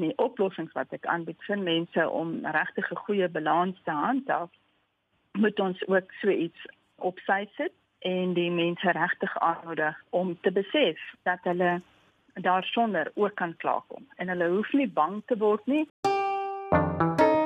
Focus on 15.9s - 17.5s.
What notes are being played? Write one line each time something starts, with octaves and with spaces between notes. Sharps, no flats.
G4
F2 D#3 D4
E3
C#4 D#4 A4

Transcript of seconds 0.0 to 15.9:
die oplossings wat ek aanbied vir mense om regtig 'n goeie balans te handhaaf, moet ons ook so iets op sy sit en die mense regtig aanmoedig om te besef dat hulle daarsonder ook kan klaarkom en hulle hoef nie bang te word nie.